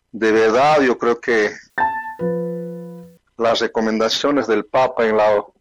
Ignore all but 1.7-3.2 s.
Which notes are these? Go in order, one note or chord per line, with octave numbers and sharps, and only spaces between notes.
A5 A6
F3 B4